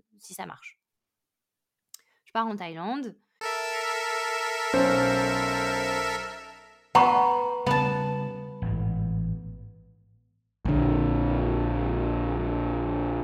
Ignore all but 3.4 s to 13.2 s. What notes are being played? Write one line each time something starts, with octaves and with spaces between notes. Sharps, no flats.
A4 A#4 E5
B1 C#4 C5
B3 F#5 A#5 C#6
C#3 G3 B3 A5
A1 G#2
A#1 D3